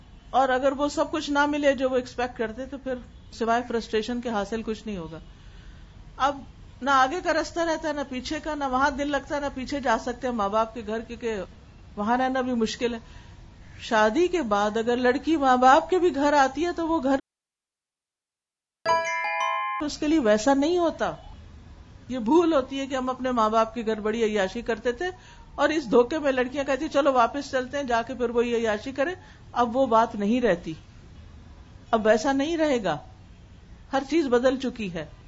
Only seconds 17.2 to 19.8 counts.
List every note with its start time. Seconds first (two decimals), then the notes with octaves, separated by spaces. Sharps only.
18.86 E5 B5 G#6 D7
19.05 A6 C7 D7
19.24 G#5
19.40 C6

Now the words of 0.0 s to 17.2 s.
اور اگر وہ سب کچھ نہ ملے جو وہ ایکسپیکٹ کرتے، تو پھر سوائے فرسٹریشن کے حاصل کچھ نہیں ہوگا۔ اب نہ آگے کا رستہ رہتا ہے، نہ پیچھے کا، نہ وہاں دل لگتا ہے، نہ پیچھے جا سکتے ہیں۔ ماں باپ کے گھر کیونکہ وہاں رہنا بھی مشکل ہے۔ شادی کے بعد اگر لڑکی ماں باپ کے بھی گھر آتی ہے تو وہ گھر